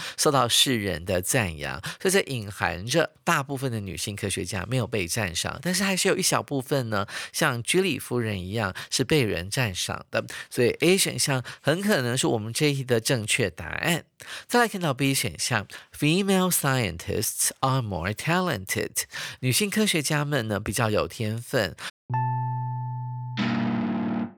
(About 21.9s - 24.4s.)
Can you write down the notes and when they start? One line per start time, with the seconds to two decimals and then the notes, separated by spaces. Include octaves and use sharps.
22.10 B2 A5
23.39 G2 A#2